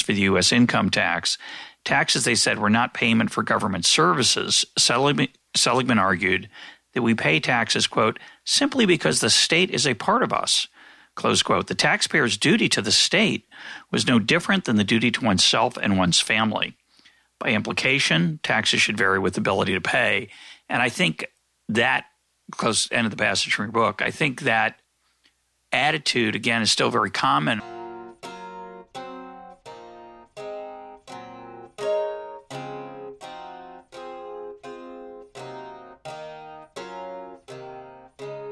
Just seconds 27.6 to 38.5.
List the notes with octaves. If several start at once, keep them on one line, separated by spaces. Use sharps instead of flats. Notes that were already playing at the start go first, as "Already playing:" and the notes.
Already playing: A#2 F#3 A#3 F4
F#3 A#3 F4 A#4
F#3 C4 F#4 C5
A#2 F3 A#3 D#4
G#3 C4 D#4
A#2 F#3 C4
G#3 D#4 A#4 C#5
C#3 F3 G#3 C4
F3 C4 D#4 F#4
F3 C4 F4 G#4
G#3 C4 F4 C5
C3 F#3 A#3 D#4
D#3 A#3 D#4
F#3 C#4 F4 A#4
C3 D#3 A#3
C#3 G#3 D#4